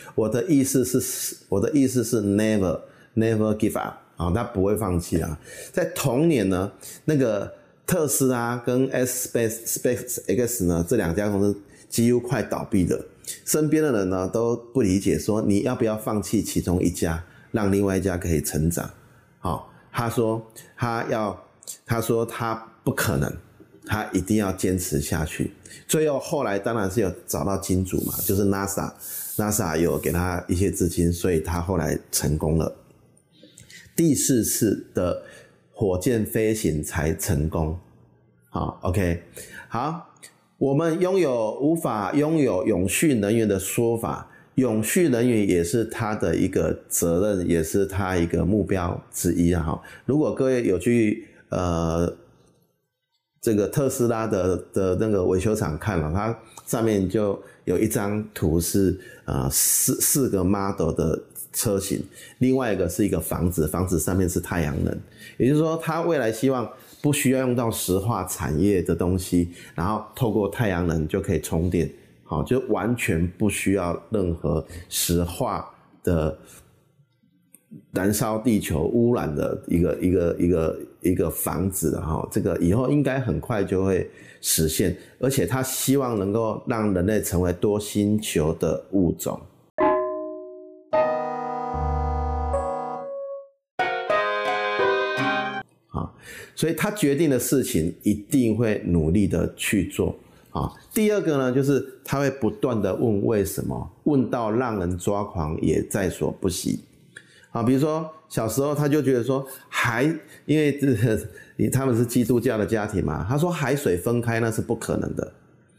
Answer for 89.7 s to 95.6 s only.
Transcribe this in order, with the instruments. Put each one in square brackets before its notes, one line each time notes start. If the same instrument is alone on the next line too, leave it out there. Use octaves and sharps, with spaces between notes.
[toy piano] D#4 F#4 D#5
[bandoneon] D#3 B3 [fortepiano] D#5 A5
[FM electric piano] D2
C#5
[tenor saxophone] F3 [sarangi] F#4 [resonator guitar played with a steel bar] A#4 [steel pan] F#5
[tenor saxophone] G#3 [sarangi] C5 [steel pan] D#5 [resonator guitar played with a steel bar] E5
[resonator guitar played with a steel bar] E5 F#5
[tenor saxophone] D#4 [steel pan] G4 B4
[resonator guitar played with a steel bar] C3 G#3 C#4 [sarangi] G5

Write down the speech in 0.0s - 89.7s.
我的意思是，我的意思是 never never give up 啊，他不会放弃啊。在同年呢，那个 特斯拉跟 S Space Space X 呢，这两家公司几乎快倒闭了。身边的人呢都不理解，说你要不要放弃其中一家？让另外一家可以成长，好，他说他要，他说他不可能，他一定要坚持下去。最后后来当然是有找到金主嘛，就是 NASA，NASA 有给他一些资金，所以他后来成功了。第四次的火箭飞行才成功，好，OK，好，我们拥有无法拥有永续能源的说法。永续能源也是他的一个责任，也是他一个目标之一啊！哈，如果各位有去呃 这个特斯拉的的那个维修厂看了，它上面就有一张图是啊四四个 model 的车型，另外一个是一个房子，房子上面是太阳能，也就是说，他未来希望不需要用到石化产业的东西，然后透过太阳能就可以充电。好，就完全不需要任何石化的燃烧地球污染的一个一个一个一个房子哈，这个以后应该很快就会实现，而且他希望能够让人类成为多星球的物种，